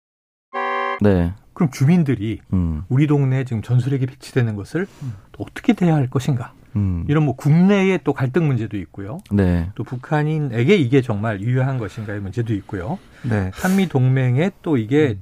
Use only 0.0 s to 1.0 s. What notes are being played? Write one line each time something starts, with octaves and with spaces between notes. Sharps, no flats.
B3 G4 C#5 C6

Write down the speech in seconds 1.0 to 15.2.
네. 그럼 주민들이 음. 우리 동네에 지금 전술핵이 배치되는 것을 또 어떻게 대해야 할 것인가? 음. 이런 뭐 국내의 또 갈등 문제도 있고요. 네. 또 북한인에게 이게 정말 유효한 것인가의 문제도 있고요. 네. 한미 동맹에 또 이게 음.